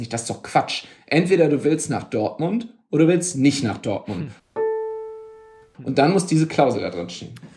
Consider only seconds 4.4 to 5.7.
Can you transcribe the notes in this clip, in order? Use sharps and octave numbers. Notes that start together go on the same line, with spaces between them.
A4